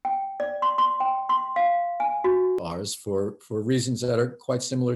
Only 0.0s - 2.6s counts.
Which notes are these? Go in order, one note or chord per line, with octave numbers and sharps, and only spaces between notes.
G5
D5
C6
C6
G5
C6
F5
G#5
F#4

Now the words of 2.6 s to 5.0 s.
ours for, for reasons that are quite similar